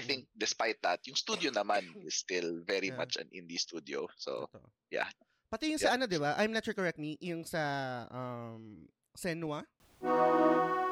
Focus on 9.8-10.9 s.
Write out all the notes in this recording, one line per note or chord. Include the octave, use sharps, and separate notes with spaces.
E3 B3 D#4 F#4